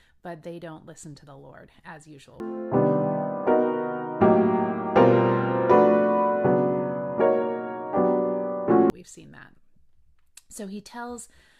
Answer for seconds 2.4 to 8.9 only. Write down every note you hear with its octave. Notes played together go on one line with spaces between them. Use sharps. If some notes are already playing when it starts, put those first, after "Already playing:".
Already playing: A3 C4 F4
C3 D#3 G3 B3 D4
B3 D#4 F#4 A#4
A2 F#3 A#3 D#4 G4
B2 G3 C4 F4 A#4
F3 A3 D4 F#4 B4
C#3 F#3 B3 D4
A#3 D#4 F#4 A#4 C#5
F#3 B3 D4 G4
A#2 F3 A3 C#4 F#4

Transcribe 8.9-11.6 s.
We've seen that. So he tells